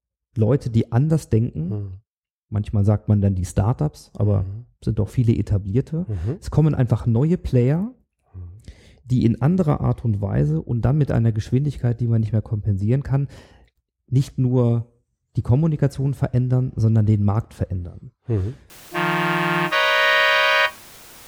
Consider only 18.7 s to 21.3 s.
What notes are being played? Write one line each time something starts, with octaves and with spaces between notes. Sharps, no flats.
D#3 F3
B4 C#5 D#5 G5 A#5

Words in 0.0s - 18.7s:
Leute, die anders denken, Mhm. Manchmal sagt man dann die Startups, aber Mhm. sind doch viele etablierte. Mhm. Es kommen einfach neue Player, die in anderer Art und Weise und dann mit einer Geschwindigkeit, die man nicht mehr kompensieren kann, nicht nur die Kommunikation verändern, sondern den Markt verändern. Mhm.